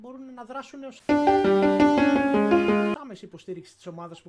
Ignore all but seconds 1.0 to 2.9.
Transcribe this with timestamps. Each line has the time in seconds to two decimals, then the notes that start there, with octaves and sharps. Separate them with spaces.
1.09 D4
1.27 G4
1.44 G3
1.62 D4
1.80 D4
1.98 C#4
2.16 C#4
2.34 G#3
2.51 F4
2.68 G#3